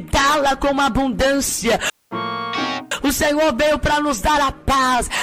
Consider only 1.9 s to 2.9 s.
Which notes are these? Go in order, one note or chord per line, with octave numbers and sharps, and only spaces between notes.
A2 F3 A#3 C#6
B1 C3 C#4 D#4 F#4 G5